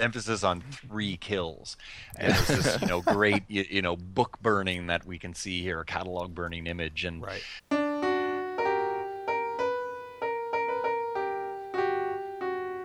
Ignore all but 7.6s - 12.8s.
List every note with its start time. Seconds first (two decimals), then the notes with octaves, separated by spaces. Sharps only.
7.71 D4
8.02 F#4
8.58 A#4
8.65 G4
9.28 A#4
9.59 B4
10.22 A#4
10.53 A#4
10.68 B4
10.84 A#4
11.15 G4
11.74 F#4
11.78 G4
12.41 F#4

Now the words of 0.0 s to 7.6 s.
emphasis on three kills, and it's this you know great you, you, know book burning that we can see here, a catalog burning image, and right.